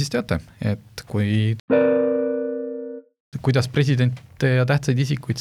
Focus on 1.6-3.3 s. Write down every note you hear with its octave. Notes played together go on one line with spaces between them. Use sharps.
C4 A#4 B4 D5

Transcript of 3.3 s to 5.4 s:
kuidas presidente ja tähtsaid isikuid